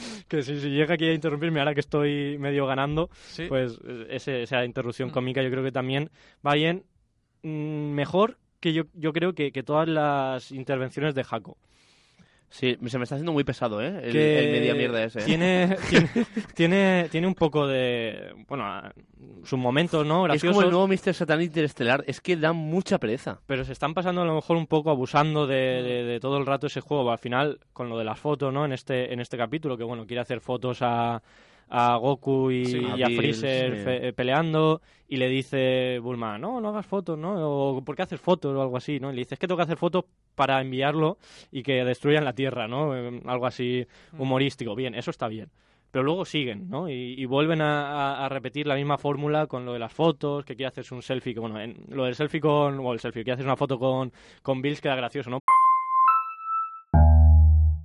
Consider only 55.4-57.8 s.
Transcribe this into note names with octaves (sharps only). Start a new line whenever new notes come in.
C6
E6
D#2